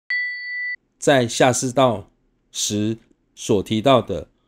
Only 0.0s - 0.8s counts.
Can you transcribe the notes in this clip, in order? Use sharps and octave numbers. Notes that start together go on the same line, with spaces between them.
B6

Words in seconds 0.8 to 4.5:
在下士道时所提到的